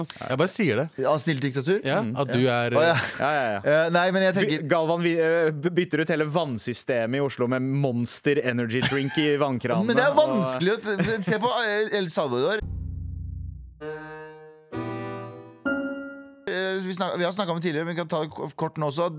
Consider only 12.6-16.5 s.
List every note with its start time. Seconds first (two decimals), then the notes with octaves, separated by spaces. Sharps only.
12.62 B1 F2 D#3
13.81 D#3
14.73 A#2 G3 B3 E4 B4
15.65 C#4 F6